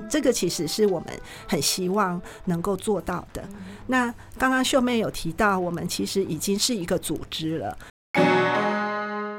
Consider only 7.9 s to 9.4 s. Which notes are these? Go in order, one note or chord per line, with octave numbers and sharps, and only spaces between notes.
B2 F#3 D4 G#5 C#7
G#3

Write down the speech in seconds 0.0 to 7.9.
这个其实是我们很希望能够做到的。那刚刚秀妹有提到，我们其实已经是一个组织了。